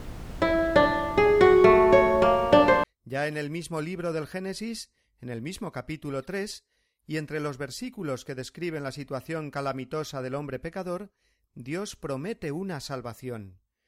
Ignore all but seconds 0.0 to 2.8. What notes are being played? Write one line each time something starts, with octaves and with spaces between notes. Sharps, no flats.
E4
D4
G#4
F#4
A3
C#5
A#3
D4
C5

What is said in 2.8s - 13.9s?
ya en el mismo libro del Génesis, en el mismo capítulo tres, y entre los versículos que describen la situación calamitosa del hombre pecador, Dios promete una salvación.